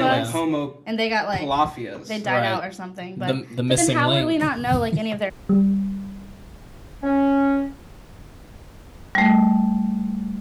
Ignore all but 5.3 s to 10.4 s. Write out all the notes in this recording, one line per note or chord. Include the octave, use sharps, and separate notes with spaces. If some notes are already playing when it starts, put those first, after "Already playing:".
G3
C#4
G3 A3